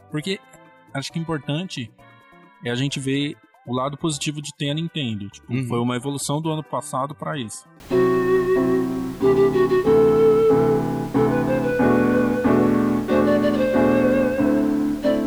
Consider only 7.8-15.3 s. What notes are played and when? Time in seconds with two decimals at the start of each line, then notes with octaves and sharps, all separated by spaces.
7.90 C3 F#3 C4 E4 F#4
8.56 C3 F#3 C4 E4
9.20 D2 C3 E3 G4
9.36 G4
9.53 F#4
9.69 F#4
9.84 D2 C3 E3 A4
10.49 D2 C3 E3
11.14 D2 C3 E3 A4
11.30 B4
11.46 C5
11.63 B4
11.79 E2 B2 A3 D4 F#4
12.44 E2 B2 A3 D4 F#4
13.08 E2 B2 A3 D4 F#4 C5
13.25 D5
13.42 D5
13.52 D5
13.57 C5
13.73 E2 B2 A3 D4 F#4
14.38 D2 D3 A3 C4 E4
15.03 D3 A3 C4 E4 D5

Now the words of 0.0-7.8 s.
Porque acho que é importante é a gente ver o lado positivo de ter a Nintendo. Tipo, Uhum. foi uma evolução do ano passado pra isso.